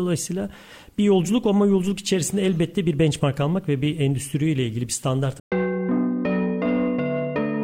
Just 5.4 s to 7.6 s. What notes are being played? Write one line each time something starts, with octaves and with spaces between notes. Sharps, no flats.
F#3 F#4 B4
B3 D4
F#3 A4 D5
B3 D4 B4 E5
D3 B4 E5
A3 D4 A4 D5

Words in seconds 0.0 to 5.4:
Dolayısıyla bir yolculuk ama yolculuk içerisinde elbette bir benchmark almak ve bir endüstriyle ilgili bir standart